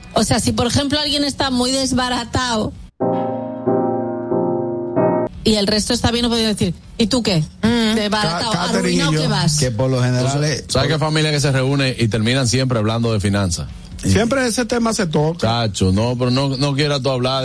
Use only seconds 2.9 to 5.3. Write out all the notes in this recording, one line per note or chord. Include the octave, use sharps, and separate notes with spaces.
A#2 F3 C4 D#4 G4
A#2 F3 C4 D#4 G4
A#2 F3 C4 D#4 G4
A#2 F3 C4 D#4 G4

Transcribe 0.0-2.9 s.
O sea, si por ejemplo alguien está muy desbaratado